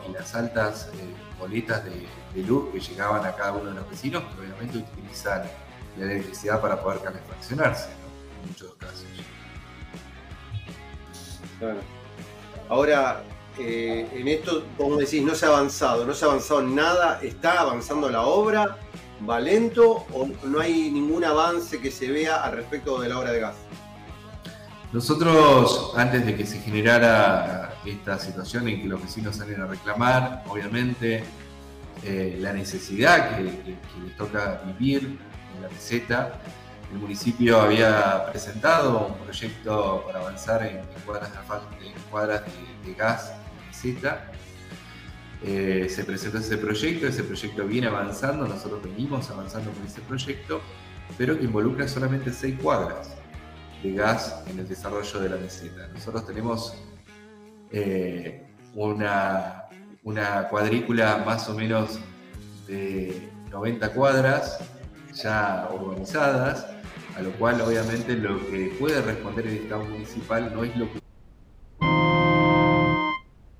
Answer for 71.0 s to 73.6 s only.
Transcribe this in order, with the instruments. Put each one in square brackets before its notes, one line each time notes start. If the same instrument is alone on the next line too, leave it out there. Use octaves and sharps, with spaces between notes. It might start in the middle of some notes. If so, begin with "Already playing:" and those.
[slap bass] E1 D#3 C4 [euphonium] F3 [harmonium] D#4 [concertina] C6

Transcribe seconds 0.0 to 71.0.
Y las altas eh, boletas de, luz que llegaban a cada uno de los vecinos, que obviamente utilizan la electricidad para poder calefaccionarse, ¿no? En muchos casos. Ahora, eh, en esto, como decís, no se ha avanzado, no se ha avanzado nada, está avanzando la obra, va lento o no hay ningún avance que se vea al respecto de la obra de gas. Nosotros, antes de que se generara esta situación en que los vecinos salen a reclamar, obviamente eh, la necesidad que, les toca vivir en la meseta, el municipio había presentado un proyecto para avanzar en, cuadras, de, cuadras de, gas en la meseta. Eh, se presentó ese proyecto, ese proyecto viene avanzando, nosotros venimos avanzando con ese proyecto, pero que involucra solamente seis cuadras de gas en el desarrollo de la meseta. Nosotros tenemos eh, una, una cuadrícula más o menos de 90 cuadras ya urbanizadas, a lo cual obviamente lo que puede responder el Estado municipal no es lo que